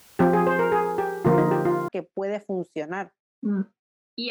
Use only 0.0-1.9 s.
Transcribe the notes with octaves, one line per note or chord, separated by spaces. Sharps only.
F3 C4 G4
G#4
C5
A#4
G#4
G4
D3 F3 A#3 F4
D#4
G4
F4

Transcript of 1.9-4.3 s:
que puede funcionar. Mm. Y